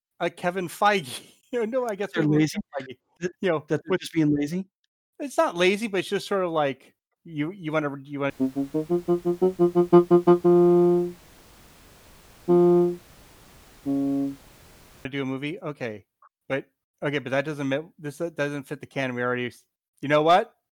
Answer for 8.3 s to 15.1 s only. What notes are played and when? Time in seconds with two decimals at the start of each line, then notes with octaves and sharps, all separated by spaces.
8.39 C3
8.56 C#3
8.74 D#3
8.90 F3
9.08 F3
9.25 F3
9.42 F#3
9.59 F3
9.75 F3
9.92 F3
10.10 F3
10.27 F3
10.45 F3
12.48 F3
13.86 C#3